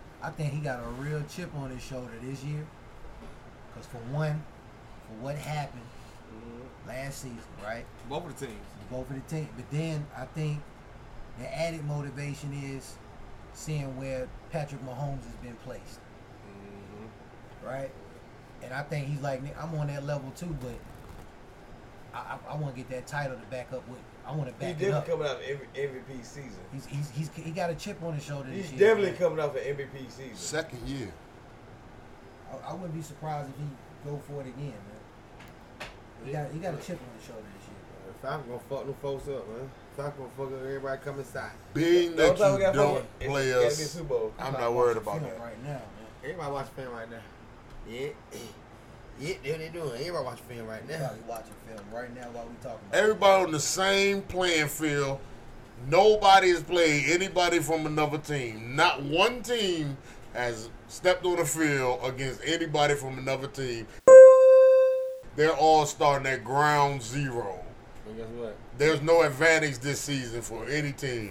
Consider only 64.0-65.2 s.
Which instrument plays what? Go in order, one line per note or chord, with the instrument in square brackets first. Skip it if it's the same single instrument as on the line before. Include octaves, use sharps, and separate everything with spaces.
[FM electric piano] C5